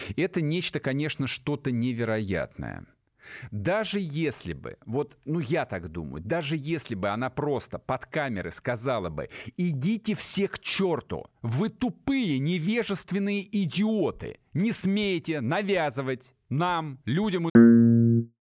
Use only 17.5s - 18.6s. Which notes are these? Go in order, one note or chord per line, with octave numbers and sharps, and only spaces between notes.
A#2